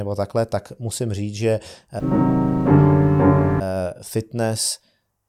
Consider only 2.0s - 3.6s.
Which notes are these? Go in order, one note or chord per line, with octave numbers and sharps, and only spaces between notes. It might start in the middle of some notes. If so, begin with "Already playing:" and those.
Already playing: C3 D#3 F#3
C3 D#3 F#3
F#2 D3 G3 A#3 C#4
F#2 D3 G3 A#3 C#4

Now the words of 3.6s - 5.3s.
fitness